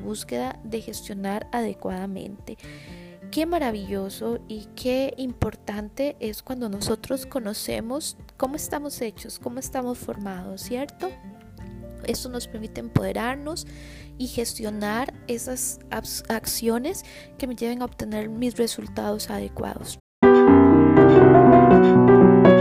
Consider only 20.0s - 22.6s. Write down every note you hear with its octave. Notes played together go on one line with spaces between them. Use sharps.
B3 G4
F#2
D#3
C2 G4
F#4
C2
F4
B3
F4
F#3 F#4
B2
G4
F#3
F#3 C#5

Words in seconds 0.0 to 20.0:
búsqueda de gestionar adecuadamente. Qué maravilloso y qué importante es cuando nosotros conocemos cómo estamos hechos, cómo estamos formados, ¿cierto? Esto nos permite empoderarnos y gestionar esas acciones que me lleven a obtener mis resultados adecuados.